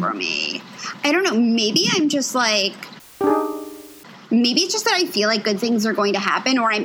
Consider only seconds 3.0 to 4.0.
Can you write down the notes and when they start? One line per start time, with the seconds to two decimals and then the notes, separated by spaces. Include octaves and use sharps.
3.21 G4
3.24 D4
3.27 G#4
3.30 D#4